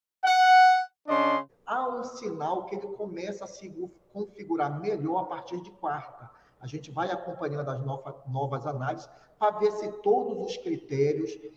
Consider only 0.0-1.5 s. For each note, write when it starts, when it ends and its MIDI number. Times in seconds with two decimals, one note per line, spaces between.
0.24 0.80 78
1.08 1.37 49
1.08 1.37 61
1.08 1.37 62
1.08 1.37 75
1.08 1.37 84